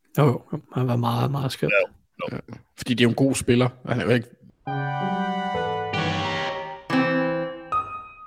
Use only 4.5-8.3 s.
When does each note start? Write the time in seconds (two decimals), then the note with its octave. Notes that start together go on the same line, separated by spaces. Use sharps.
4.67 C#3 D5 F#5 G5 B5
5.01 F#3 G3 G4
5.54 E2 G#2 A4 B4
5.94 G2 D#3 E3 G4 C#5
6.25 G5 A#5
6.90 E3 C4
7.72 D#6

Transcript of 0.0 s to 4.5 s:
Jo, han var meget, meget skønt. Ja. Fordi det er jo en god spiller, og han er jo ikke